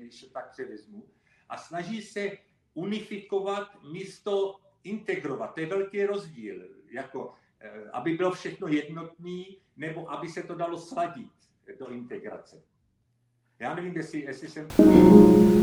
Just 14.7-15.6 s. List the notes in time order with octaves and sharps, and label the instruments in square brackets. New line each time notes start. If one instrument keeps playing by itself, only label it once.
[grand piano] G#3 [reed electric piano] D#4
[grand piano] F#3
F3
F#3
[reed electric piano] G#3